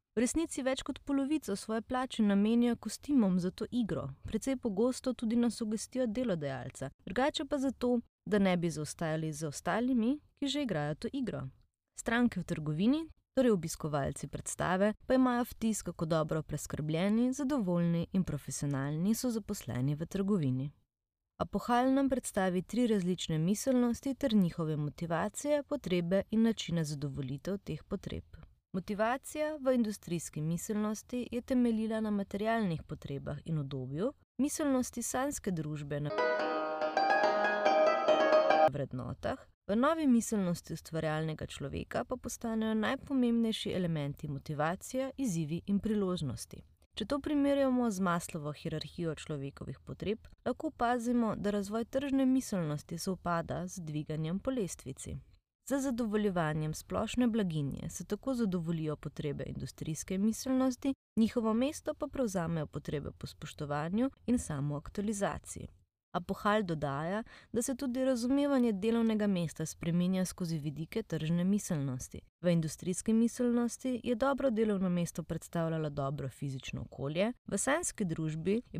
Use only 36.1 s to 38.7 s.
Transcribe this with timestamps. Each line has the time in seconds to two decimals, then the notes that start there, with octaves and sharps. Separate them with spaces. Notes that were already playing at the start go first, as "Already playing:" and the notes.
Already playing: G#3 D#4
36.18 B4
36.39 D#3
36.81 D#3
36.97 G5
37.10 G#5
37.23 G#3 A#5
37.44 G#5
37.65 D#4 G5
37.86 E5
38.08 D#3 D#5
38.20 C#5
38.32 D#5
38.50 D#3 G5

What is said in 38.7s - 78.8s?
vrednotah, V novi miselnosti ustvarjalnega človeka pa postanejo najpomembnejši elementi motivacija, izzivi in priložnosti. Če to primerjamo z maslovo hierarhijo človekovih potreb, lahko opazimo, da razvoj tržne miselnosti se upada z dviganjem po lestvici. Za zadovoljevanjem splošne blaginje se tako zadovoljijo potrebe industrijske miselnosti, njihovo mesto pa prevzamejo potrebe po spoštovanju in samoaktualizaciji. Apohal dodaja, da se tudi razumevanje delovnega mesta spremenja skozi vidike tržne miselnosti. V industrijski miselnosti je dobro delovno mesto predstavljalo dobro fizično okolje, v sanski družbi je